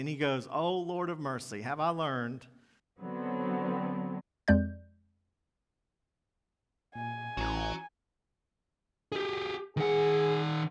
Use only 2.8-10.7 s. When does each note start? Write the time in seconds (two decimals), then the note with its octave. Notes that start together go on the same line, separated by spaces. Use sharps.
3.00 D3 F#3 B3 C4
4.48 F2 G#3 D5 G6
6.95 A#2 G#5
7.37 A1 E3 C#4 F#4 A#5
9.12 G4 G#4
9.77 D#3 G#4 F#5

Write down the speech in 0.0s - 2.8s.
And he goes, Oh, Lord of mercy, have I learned